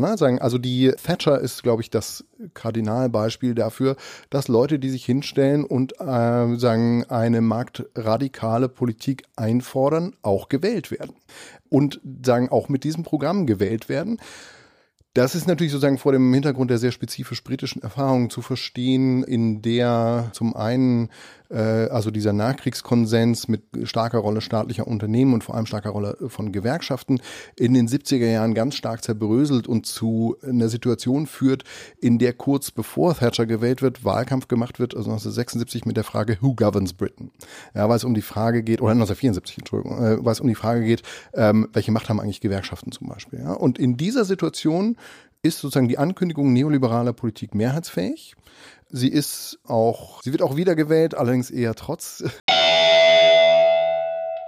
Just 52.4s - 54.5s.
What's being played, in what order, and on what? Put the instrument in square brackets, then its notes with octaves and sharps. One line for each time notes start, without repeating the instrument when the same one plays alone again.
[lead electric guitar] E5 F#5